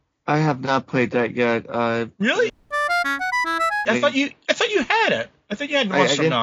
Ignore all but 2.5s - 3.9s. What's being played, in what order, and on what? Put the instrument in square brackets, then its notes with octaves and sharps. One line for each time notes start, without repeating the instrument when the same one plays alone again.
[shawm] D5
F5
C#4
F#5
B5
E4
E5
G#5